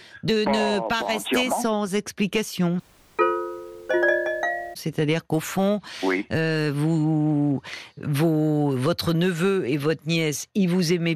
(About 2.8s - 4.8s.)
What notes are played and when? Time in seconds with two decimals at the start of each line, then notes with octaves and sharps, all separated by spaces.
3.19 F4 A4 C5
3.89 F4 C5 D#5
4.03 D5
4.08 D#5
4.26 D#5
4.43 F5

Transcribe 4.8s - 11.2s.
C'est-à-dire qu'au fond, euh, vous, votre neveu et votre nièce, ils vous aimaient